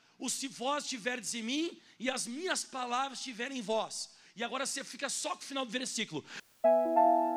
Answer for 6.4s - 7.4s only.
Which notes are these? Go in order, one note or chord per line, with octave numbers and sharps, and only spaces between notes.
B3 E5 G#5
E4
F5 A5
E4